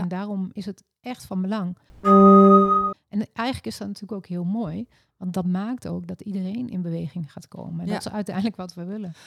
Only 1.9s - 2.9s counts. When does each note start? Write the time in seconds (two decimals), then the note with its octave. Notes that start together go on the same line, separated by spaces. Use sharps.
2.05 G3 D#6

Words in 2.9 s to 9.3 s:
En eigenlijk is dat natuurlijk ook heel mooi. Want dat maakt ook dat iedereen in beweging gaat komen. En dat is uiteindelijk wat we willen.